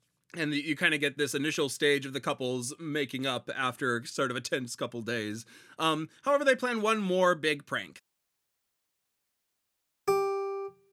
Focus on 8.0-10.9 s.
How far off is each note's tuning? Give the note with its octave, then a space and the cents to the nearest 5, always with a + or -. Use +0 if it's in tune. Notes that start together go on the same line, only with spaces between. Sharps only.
G4 +5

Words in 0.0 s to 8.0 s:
and you kind of get this initial stage of the couples making up after sort of a tense couple days. Um, however, they plan one more big prank.